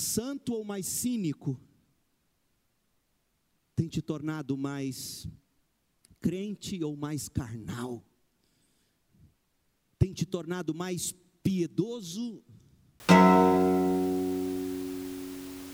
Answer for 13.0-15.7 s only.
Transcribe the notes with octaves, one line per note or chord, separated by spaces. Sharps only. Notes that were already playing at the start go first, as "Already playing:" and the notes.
F#2 F#3 E5